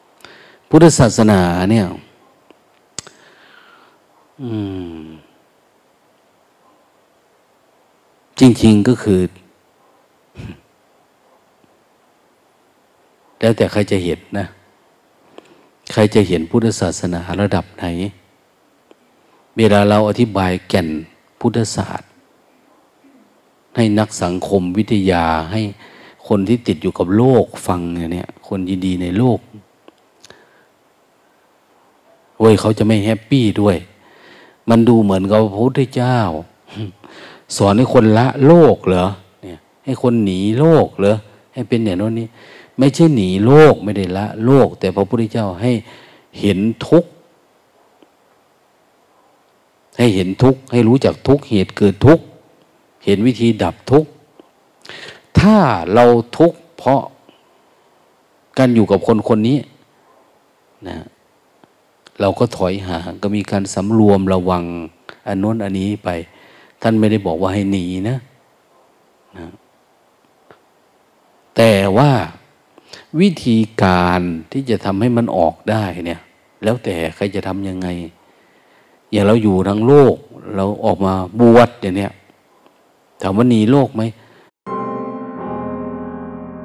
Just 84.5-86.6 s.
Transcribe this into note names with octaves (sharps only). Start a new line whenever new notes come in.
C2 B2 A3 C4 C6
F1 E2 B2 G#3 C4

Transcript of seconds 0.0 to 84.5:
พุทธศาสนาเนี่ยจริง ๆก็คือแล้วแต่ใครจะเห็นนะใครจะเห็นพุทธศาสนาระดับไหนเวลาเราอธิบายแก่นพุทธศาสตร์ให้นักสังคมวิทยาให้คนที่ติดอยู่กับโลกฟังเนี่ย คนดีๆในโลกเว้ยเขาจะไม่แฮปปี้ด้วยมันดูเหมือนกับพระพุทธเจ้าสอนให้คนละโลกเหรอเนี่ย ให้คนหนีโลกเหรอให้เป็นอย่างนั้นนี้ไม่ใช่หนีโลกไม่ได้ละ โลก แต่พระพุทธเจ้าให้เห็นทุกข์ให้เห็นทุกข์ให้รู้จักทุกข์เหตุเกิดทุกข์เห็นวิธีดับทุกข์ถ้าเราทุกข์เพราะการอยู่กับคนคนนี้นะเราก็ถอยห่างก็มีการสำรวมระวังอันน้นอันนี้ไปท่านไม่ได้บอกว่าให้หนีนะนะแต่ว่าวิธีการที่จะทำให้มันออกได้เนี่ยแล้วแต่ใครจะทำยังไงอย่างเราอยู่ทั้งโลกเราออกมาบวชอย่างเนี้ยถามว่าหนีโลกไหม